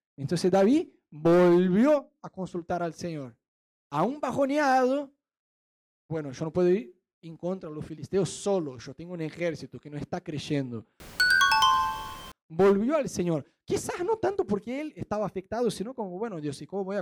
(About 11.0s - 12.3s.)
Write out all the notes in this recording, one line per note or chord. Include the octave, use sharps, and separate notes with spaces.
F#6
G6
C#6
A5
C6